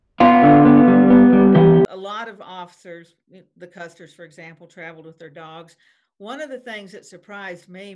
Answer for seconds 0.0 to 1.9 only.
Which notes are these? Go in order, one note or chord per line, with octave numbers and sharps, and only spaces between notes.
B3 F4
D3
B3
G3
B3
G3
E3 G4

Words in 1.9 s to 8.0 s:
a lot of officers, the Custers, for example, traveled with their dogs. One of the things that surprised me